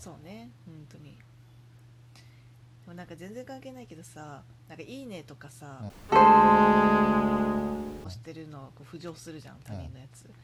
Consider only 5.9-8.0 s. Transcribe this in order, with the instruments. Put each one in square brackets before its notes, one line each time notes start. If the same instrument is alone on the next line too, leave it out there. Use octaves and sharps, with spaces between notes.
[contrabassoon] D2 [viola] G#3 [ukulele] A4 C5